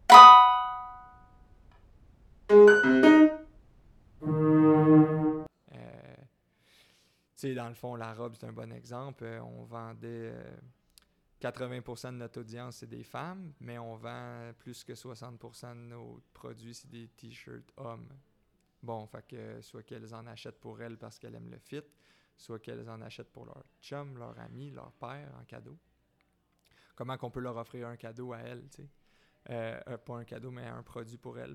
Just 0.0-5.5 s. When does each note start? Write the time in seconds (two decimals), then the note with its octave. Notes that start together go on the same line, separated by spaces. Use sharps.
0.10 F#5 B5 D#6
2.49 G#3
2.67 F#6
2.83 C3
3.03 D#4
4.23 D#3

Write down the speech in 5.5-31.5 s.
Euh, sais, dans le fond, la robe, c'est un bon exemple. Euh, on vendait 80% euh, de notre audience, c'est des femmes, mais on vend plus que 60% de nos produits, c'est des t-shirts hommes. Bon, fait que soit qu'elles en achètent pour elles parce qu'elles aiment le fit, soit qu'elles en achètent pour leur chum, leur ami, leur père en cadeau. Comment qu'on peut leur offrir un cadeau à elles, tu sais? Euh, pas un cadeau, mais un produit pour elles.